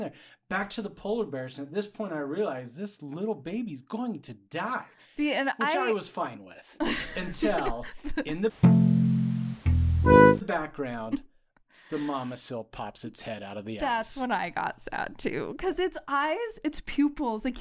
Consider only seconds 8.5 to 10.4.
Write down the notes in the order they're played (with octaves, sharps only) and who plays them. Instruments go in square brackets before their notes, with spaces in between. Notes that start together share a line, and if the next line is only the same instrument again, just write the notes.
[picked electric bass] C3 F3 A3
E1
[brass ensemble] G#1 B4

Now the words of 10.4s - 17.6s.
background, the mama seal pops its head out of the That's ice. when I got sad too. Because its eyes, its pupils, like